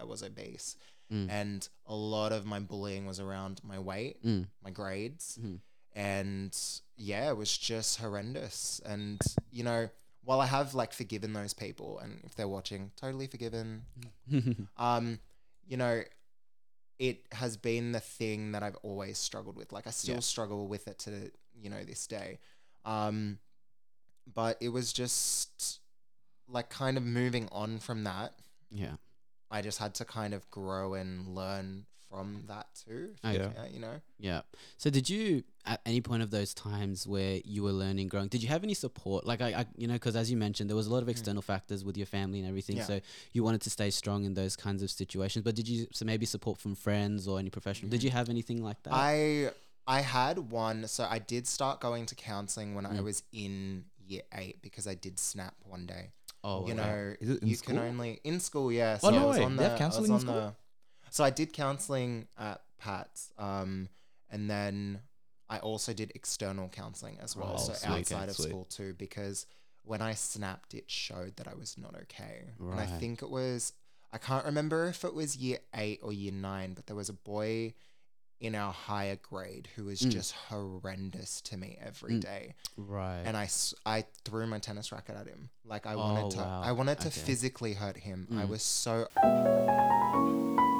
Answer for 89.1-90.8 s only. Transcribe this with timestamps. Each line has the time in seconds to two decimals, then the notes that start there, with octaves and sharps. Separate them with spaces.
89.17 G5
89.23 B2 G#3 B3 E5
89.45 C#5
89.57 C#5
89.68 G#5
89.78 G#5
89.90 A#5
90.02 B5
90.13 E3 A#3 C#4 C#6
90.58 B5